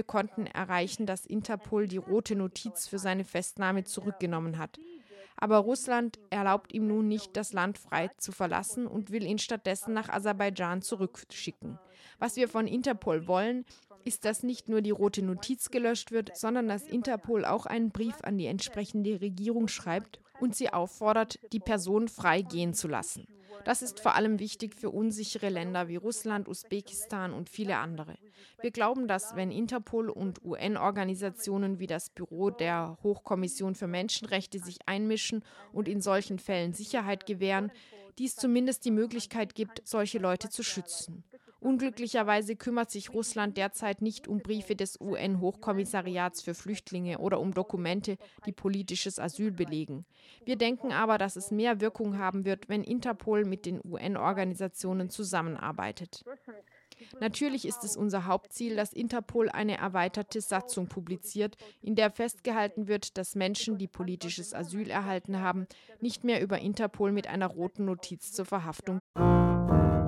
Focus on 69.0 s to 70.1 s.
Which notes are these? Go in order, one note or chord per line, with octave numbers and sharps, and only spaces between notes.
A#1 F3
G1 D#2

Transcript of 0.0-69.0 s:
konnten erreichen, dass Interpol die rote Notiz für seine Festnahme zurückgenommen hat. Aber Russland erlaubt ihm nun nicht, das Land frei zu verlassen und will ihn stattdessen nach Aserbaidschan zurückschicken. Was wir von Interpol wollen, ist, dass nicht nur die rote Notiz gelöscht wird, sondern dass Interpol auch einen Brief an die entsprechende Regierung schreibt und sie auffordert, die Person frei gehen zu lassen. Das ist vor allem wichtig für unsichere Länder wie Russland, Usbekistan und viele andere. Wir glauben, dass wenn Interpol und UN-Organisationen wie das Büro der Hochkommission für Menschenrechte sich einmischen und in solchen Fällen Sicherheit gewähren, dies zumindest die Möglichkeit gibt, solche Leute zu schützen. Unglücklicherweise kümmert sich Russland derzeit nicht um Briefe des UN-Hochkommissariats für Flüchtlinge oder um Dokumente, die politisches Asyl belegen. Wir denken aber, dass es mehr Wirkung haben wird, wenn Interpol mit den UN-Organisationen zusammenarbeitet. Natürlich ist es unser Hauptziel, dass Interpol eine erweiterte Satzung publiziert, in der festgehalten wird, dass Menschen, die politisches Asyl erhalten haben, nicht mehr über Interpol mit einer roten Notiz zur Verhaftung